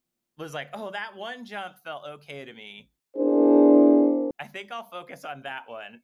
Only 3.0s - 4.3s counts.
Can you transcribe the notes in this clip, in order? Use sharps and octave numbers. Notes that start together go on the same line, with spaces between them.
B3 D4 E4 G#4 A#4 C5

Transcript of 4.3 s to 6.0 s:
I think I'll focus on that one.